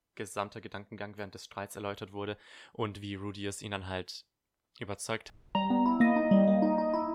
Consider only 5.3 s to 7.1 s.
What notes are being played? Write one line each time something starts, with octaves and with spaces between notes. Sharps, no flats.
G3 A#5
B3
E4
A#3 D#5
D#4
G3
A#3
D#4
D#4
E4